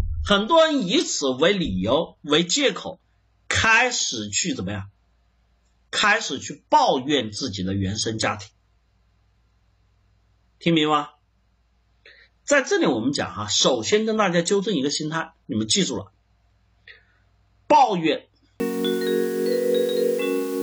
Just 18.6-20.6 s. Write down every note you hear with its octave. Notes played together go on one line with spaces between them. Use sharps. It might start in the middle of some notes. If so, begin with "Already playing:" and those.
Already playing: F#3 A#3 C#4 F#4 A#4
F#4
A#4
G#4
B4
A#4
G#4
G#4
A#4
G#3 C#4 F#4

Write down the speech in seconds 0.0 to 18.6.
很多人以此为理由、为借口，开始去怎么样？开始去抱怨自己的原生家庭。听明白吗？在这里我们讲哈，首先跟大家纠正一个心态，你们记住了。抱怨，